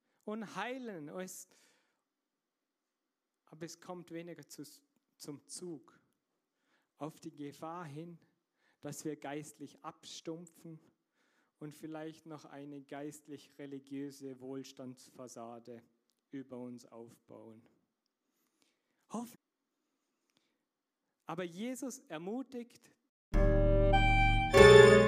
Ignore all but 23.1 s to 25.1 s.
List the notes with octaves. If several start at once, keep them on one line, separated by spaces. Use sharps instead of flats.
D1 D#2 G3
G5
B1 G#3 G4 A4 C#5 A6